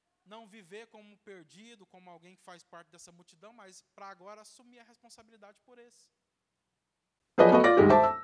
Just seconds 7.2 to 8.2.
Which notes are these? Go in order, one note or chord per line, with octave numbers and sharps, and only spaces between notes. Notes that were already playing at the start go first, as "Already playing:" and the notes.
F3 F#3 G#4 B4 D5 D#5
A3 B3 F#4 D#5
F4 D5 D6 A#6
D2 G2 D#3 G#3 G4
C5 E5 A5 D6
E6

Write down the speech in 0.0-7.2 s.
não viver como perdido, como alguém que faz parte dessa multidão, mas para agora assumir a responsabilidade por esse.